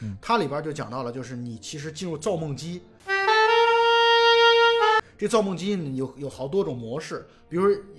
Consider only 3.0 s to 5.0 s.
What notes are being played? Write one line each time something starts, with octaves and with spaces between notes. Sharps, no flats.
G4
A4
A#4
A#4
A4